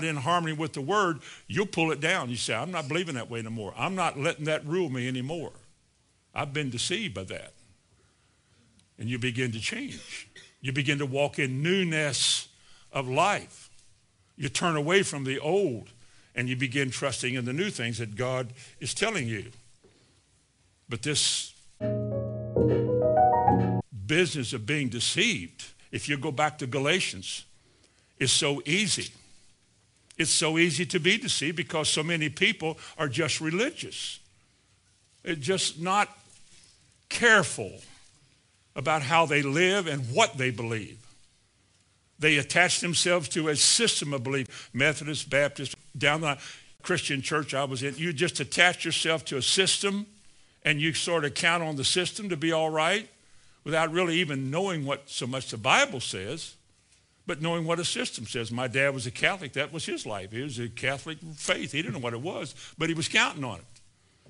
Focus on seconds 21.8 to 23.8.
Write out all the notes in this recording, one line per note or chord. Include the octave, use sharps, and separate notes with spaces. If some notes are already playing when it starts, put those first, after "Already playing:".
Already playing: A#2 G#3 C#4 D#5
C#5
B2 G#3 D#4 A#4
A#4
B4
D#5
F#5
A#5
A#2 F#3 C#4 G#5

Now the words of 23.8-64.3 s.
business of being deceived, if you go back to Galatians, is so easy. It's so easy to be deceived because so many people are just religious. They're just not careful about how they live and what they believe. They attach themselves to a system of belief. Methodist, Baptist, down the Christian church I was in, you just attach yourself to a system and you sort of count on the system to be all right without really even knowing what so much the Bible says, but knowing what a system says. My dad was a Catholic. That was his life. He was a Catholic faith. He didn't know what it was, but he was counting on it.